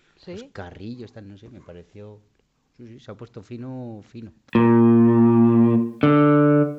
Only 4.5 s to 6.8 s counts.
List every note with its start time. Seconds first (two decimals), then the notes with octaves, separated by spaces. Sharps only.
4.55 A#2
6.03 D3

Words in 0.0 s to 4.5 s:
¿Sí? los carrillos, tal, no sé, me pareció... Sí, sí, se ha puesto fino, fino.